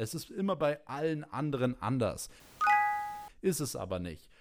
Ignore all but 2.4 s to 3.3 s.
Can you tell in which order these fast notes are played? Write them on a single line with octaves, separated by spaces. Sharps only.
D#6 F#6 G#5 B6 G#6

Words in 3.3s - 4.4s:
Ist es aber nicht.